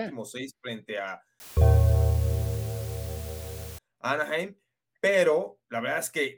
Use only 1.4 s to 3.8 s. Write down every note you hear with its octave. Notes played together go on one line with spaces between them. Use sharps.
D#2 A2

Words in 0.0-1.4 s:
últimos 6 frente a